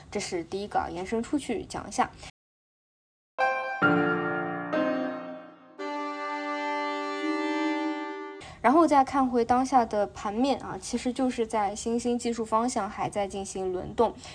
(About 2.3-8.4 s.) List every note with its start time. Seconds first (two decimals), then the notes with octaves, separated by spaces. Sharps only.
3.39 C5 G5
3.82 A#1 D3 F6
4.73 C4 D#4
5.78 D4 G4
7.20 D#4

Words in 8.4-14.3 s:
然后再看回当下的盘面啊，其实就是在新兴技术方向还在进行轮动。